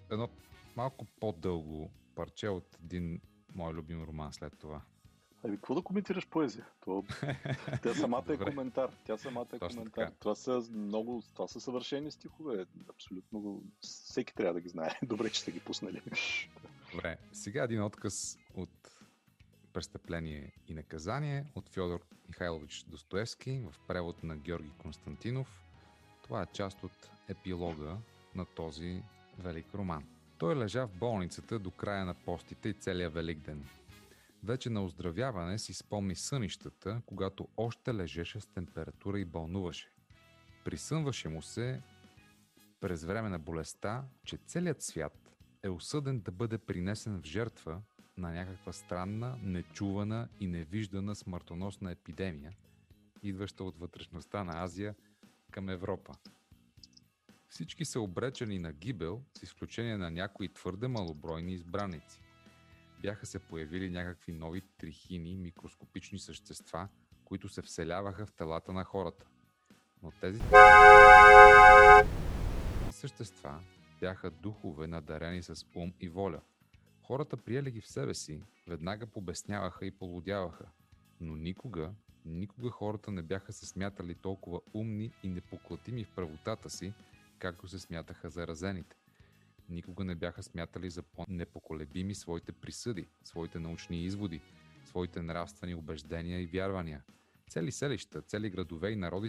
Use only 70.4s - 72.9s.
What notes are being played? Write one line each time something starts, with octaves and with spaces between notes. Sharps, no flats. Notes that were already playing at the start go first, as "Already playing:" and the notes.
G#4 C5 F#5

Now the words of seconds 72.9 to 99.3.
същества бяха духове надарени с ум и воля– Хората приели ги в себе си, веднага побесняваха и полудяваха. Но никога, никога хората не бяха се смятали толкова умни и непоклатими в правотата си, както се смятаха заразените. Никога не бяха смятали за по-непоколебими своите присъди, своите научни изводи, своите нравствени убеждения и вярвания. Цели селища, цели градове и народи